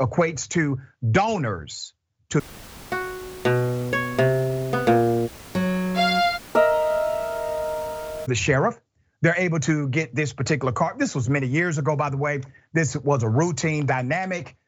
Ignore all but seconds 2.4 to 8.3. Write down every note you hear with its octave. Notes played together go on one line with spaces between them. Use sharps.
F#4
B2
C#5
C3
B3
A#2
F#3
F5
A#4 D#5 E5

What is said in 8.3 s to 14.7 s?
the sheriff, they're able to get this particular card. This was many years ago, by the way. This was a routine dynamic